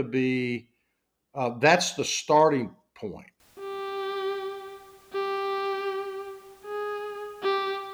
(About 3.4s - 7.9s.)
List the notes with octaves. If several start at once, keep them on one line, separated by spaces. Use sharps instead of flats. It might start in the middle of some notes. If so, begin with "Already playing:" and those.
G4
G4
G#4
G4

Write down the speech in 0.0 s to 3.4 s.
be uh, that's the starting point,